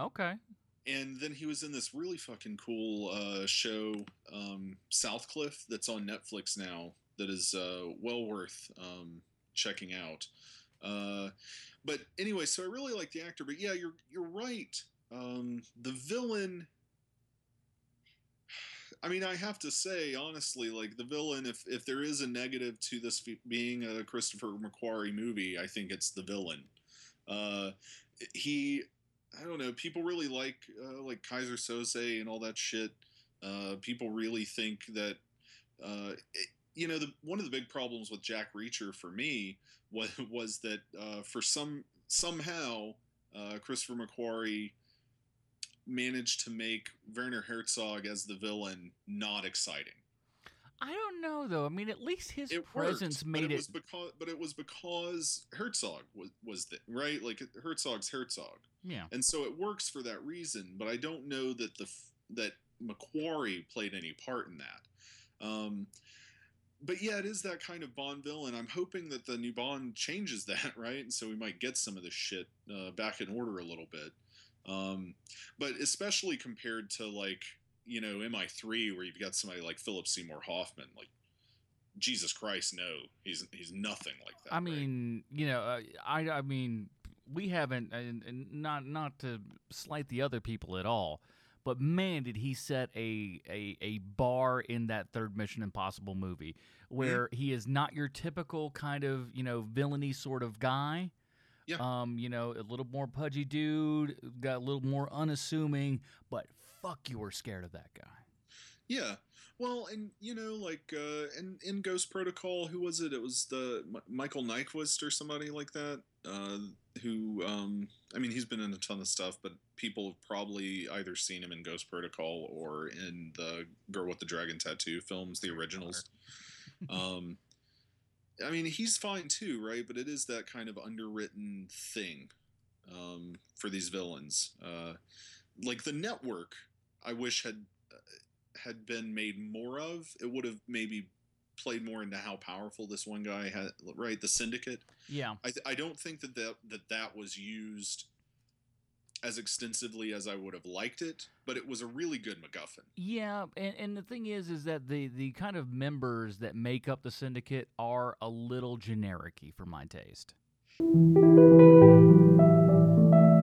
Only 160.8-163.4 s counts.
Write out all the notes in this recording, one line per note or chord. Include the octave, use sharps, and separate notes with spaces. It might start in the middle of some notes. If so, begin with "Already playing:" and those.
Already playing: E4
E3
G4
E4
B4
E3
B4
A2 G4
F#3
A2 E5
E3 D5
A3
E5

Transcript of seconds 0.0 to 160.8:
Okay. and then he was in this really fucking cool uh, show um, southcliffe that's on netflix now that is uh, well worth um, checking out uh, but anyway so i really like the actor but yeah you're you're right um, the villain I mean, I have to say honestly, like the villain, if if there is a negative to this f- being a Christopher McQuarrie movie, I think it's the villain. Uh, he, I don't know, people really like uh, like Keyser Söze and all that shit. Uh, people really think that, uh, it- you know, the one of the big problems with Jack Reacher for me was was that uh, for some somehow uh, Christopher McQuarrie managed to make Werner Herzog as the villain not exciting. I don't know though. I mean, at least his It presence worked, made but it. it was because but it was because Herzog was was the right like Herzog's Herzog. Yeah. And so it works for that reason, but I don't know that the that McQuarrie played any part in that. Um, but yeah, it is that kind of Bond villain. I'm hoping that the new Bond changes that, right? And so we might get some of this shit uh, back in order a little bit. Um, but especially compared to like you know MI3, where you've got somebody like Philip Seymour Hoffman, like Jesus Christ, no, he's he's nothing like that. I mean, you know, uh, I I mean, we haven't, and, and not not to slight the other people at all, but man, did he set a a, a bar in that third Mission Impossible movie where he is not your typical kind of you know villainy sort of guy. Yeah. Um, you know, a little more pudgy dude, got a little more unassuming, but fuck, you were scared of that guy. Yeah. Well, and you know, like uh, in in Ghost Protocol, who was it? It was the M- Michael Nyqvist or somebody like that. Uh, who, um, I mean, he's been in a ton of stuff, but people have probably either seen him in Ghost Protocol or in the Girl with the Dragon Tattoo films, the originals. um, I mean, he's fine too, right? But it is that kind of underwritten thing um, for these villains. Uh, like the network, I wish had uh, had been made more of. It would have maybe played more into how powerful this one guy had. Right, the syndicate. Yeah. I, I don't think that, that that that was used as extensively as I would have liked it, but it was a really good MacGuffin. Yeah, and, and the thing is, is that the the kind of members that make up the syndicate are a little generic-y for my taste.